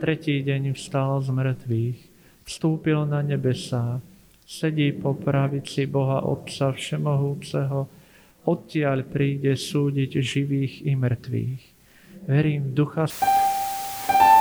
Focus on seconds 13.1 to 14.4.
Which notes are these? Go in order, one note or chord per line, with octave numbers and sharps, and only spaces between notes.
G5
G5
A5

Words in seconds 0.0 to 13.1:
tretí deň vstal z mŕtvych vstúpil na nebesá, sedí po pravici Boha Otca Všemohúceho, odtiaľ príde súdiť živých i mŕtvych. Verím v Ducha